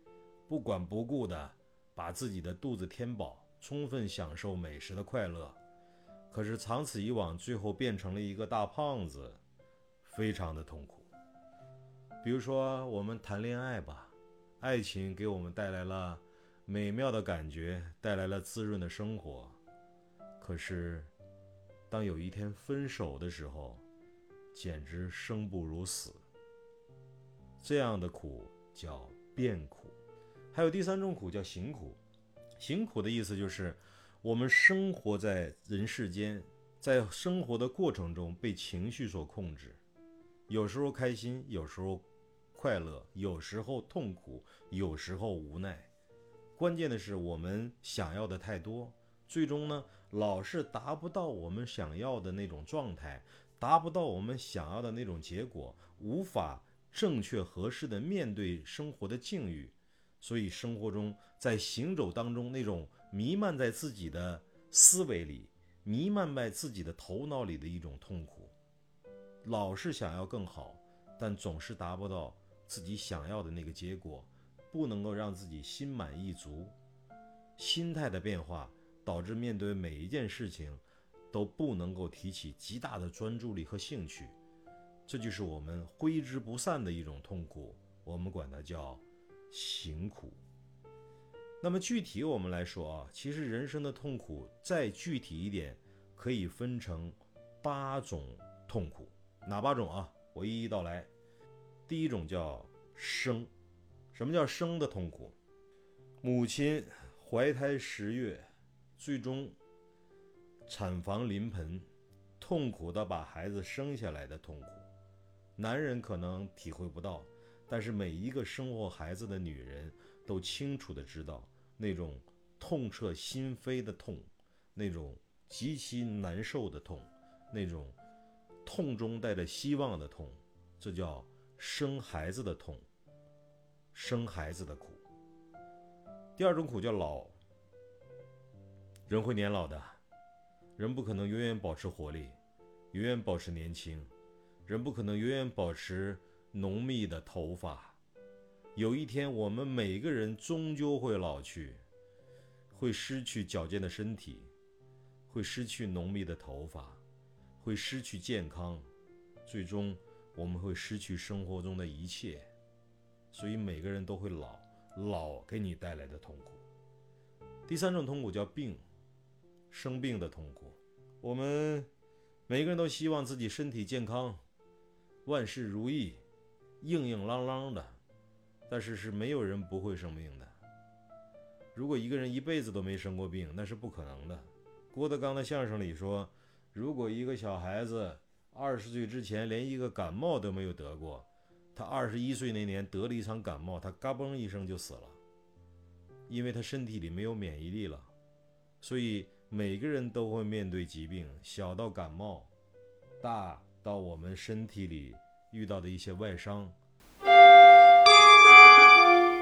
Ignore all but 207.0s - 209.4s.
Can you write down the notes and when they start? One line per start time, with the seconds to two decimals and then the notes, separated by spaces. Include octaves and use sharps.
207.23 G4 F5
208.06 G#4 D6
208.43 G#4 F#5
208.95 F4